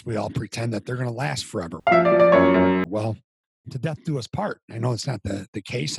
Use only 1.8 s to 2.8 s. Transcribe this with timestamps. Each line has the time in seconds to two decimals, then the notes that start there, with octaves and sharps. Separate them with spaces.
1.87 F5
1.91 F3 E5
2.05 D5
2.12 F3
2.20 D5
2.32 F#2 C#5
2.54 F#2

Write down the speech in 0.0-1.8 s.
We all pretend that they're going to last forever.